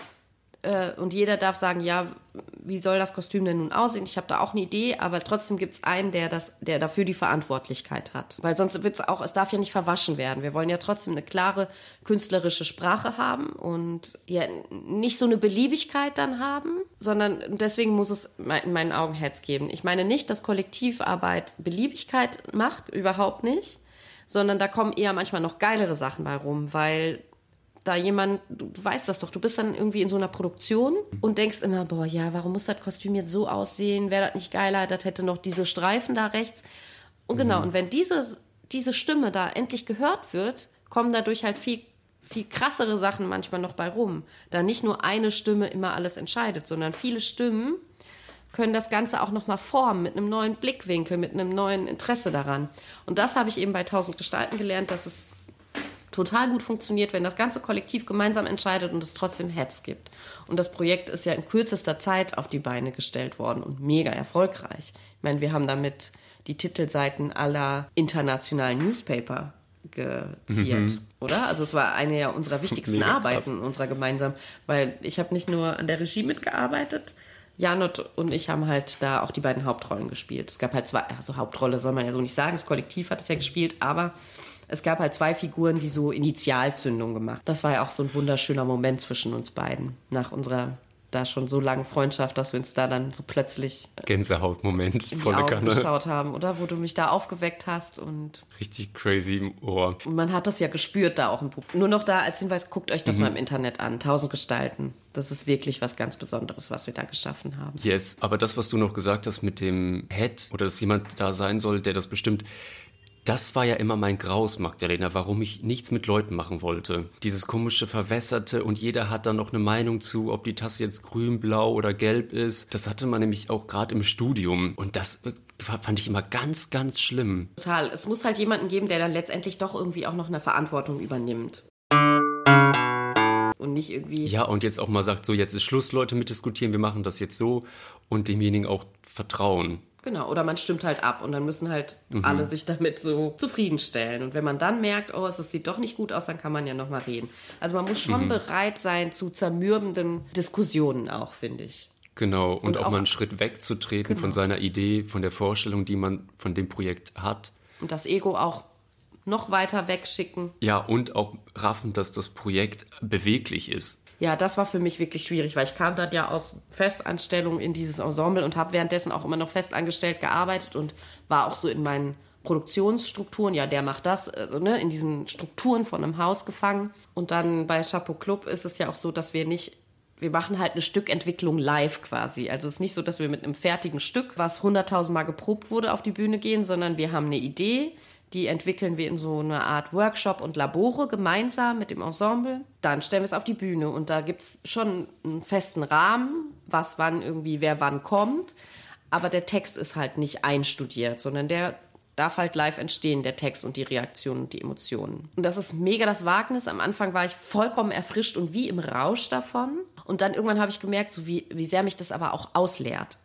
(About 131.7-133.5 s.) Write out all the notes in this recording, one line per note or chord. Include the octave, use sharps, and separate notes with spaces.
D3
C#3
B2
A2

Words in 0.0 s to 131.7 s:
äh, und jeder darf sagen, ja, wie soll das Kostüm denn nun aussehen? Ich habe da auch eine Idee, aber trotzdem gibt es einen, der das, der dafür die Verantwortlichkeit hat. Weil sonst wird es auch, es darf ja nicht verwaschen werden. Wir wollen ja trotzdem eine klare künstlerische Sprache haben und ja nicht so eine Beliebigkeit dann haben, sondern deswegen muss es in meinen Augen Heads geben. Ich meine nicht, dass Kollektivarbeit Beliebigkeit macht, überhaupt nicht sondern da kommen eher manchmal noch geilere Sachen bei rum, weil da jemand, du, du weißt das doch, du bist dann irgendwie in so einer Produktion und denkst immer, boah, ja, warum muss das Kostüm jetzt so aussehen? Wäre das nicht geiler? Das hätte noch diese Streifen da rechts. Und genau, mhm. und wenn diese, diese Stimme da endlich gehört wird, kommen dadurch halt viel, viel krassere Sachen manchmal noch bei rum. Da nicht nur eine Stimme immer alles entscheidet, sondern viele Stimmen können das Ganze auch nochmal formen mit einem neuen Blickwinkel, mit einem neuen Interesse daran. Und das habe ich eben bei 1000 Gestalten gelernt, dass es total gut funktioniert, wenn das ganze Kollektiv gemeinsam entscheidet und es trotzdem Heads gibt. Und das Projekt ist ja in kürzester Zeit auf die Beine gestellt worden und mega erfolgreich. Ich meine, wir haben damit die Titelseiten aller internationalen Newspaper geziert, mhm. oder? Also es war eine ja unserer wichtigsten mega Arbeiten krass. unserer gemeinsam, weil ich habe nicht nur an der Regie mitgearbeitet, Janot und ich haben halt da auch die beiden Hauptrollen gespielt. Es gab halt zwei, also Hauptrolle soll man ja so nicht sagen, das Kollektiv hat es ja gespielt, aber es gab halt zwei Figuren, die so Initialzündung gemacht. Das war ja auch so ein wunderschöner Moment zwischen uns beiden. Nach unserer da schon so lange Freundschaft, dass wir uns da dann so plötzlich äh, Gänsehautmoment in die Augen Kanne. geschaut haben, oder wo du mich da aufgeweckt hast und richtig crazy im Ohr. Und man hat das ja gespürt da auch im Publikum. Nur noch da als Hinweis, guckt euch das mhm. mal im Internet an. Tausend Gestalten. Das ist wirklich was ganz Besonderes, was wir da geschaffen haben. Yes, aber das, was du noch gesagt hast mit dem Head oder dass jemand da sein soll, der das bestimmt, das war ja immer mein Graus, Magdalena, warum ich nichts mit Leuten machen wollte. Dieses komische Verwässerte und jeder hat da noch eine Meinung zu, ob die Tasse jetzt grün, blau oder gelb ist. Das hatte man nämlich auch gerade im Studium und das äh, fand ich immer ganz, ganz schlimm. Total. Es muss halt jemanden geben, der dann letztendlich doch irgendwie auch noch eine Verantwortung übernimmt